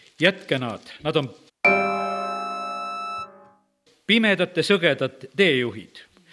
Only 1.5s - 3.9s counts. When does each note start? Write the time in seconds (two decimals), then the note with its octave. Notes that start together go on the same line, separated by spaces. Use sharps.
1.65 G#1 G3 F5 E6 D7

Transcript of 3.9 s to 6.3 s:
pimedate sõgedad teejuhid.